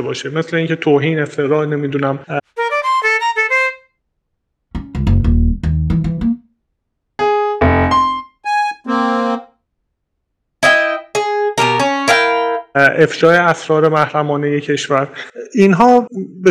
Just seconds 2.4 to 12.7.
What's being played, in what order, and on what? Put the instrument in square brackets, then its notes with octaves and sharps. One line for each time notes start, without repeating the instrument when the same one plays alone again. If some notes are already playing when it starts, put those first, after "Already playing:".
[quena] A#4
D5
C6
A4
A#5
A4
C5
[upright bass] C#4
C#2
F#1
D#1
D#2
E3
E3
A#3
[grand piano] G#4
F1
C6
[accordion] G#5
A#3 C4
[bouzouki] E4 D#5 E5 G5
G#4
B2 F#3 G4 A#4
C#4
E4 A#4 F5 G5